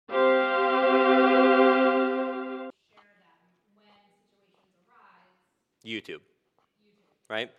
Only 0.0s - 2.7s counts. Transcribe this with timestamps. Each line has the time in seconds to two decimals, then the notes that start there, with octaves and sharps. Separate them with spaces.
0.11 C4 G4 C5 F5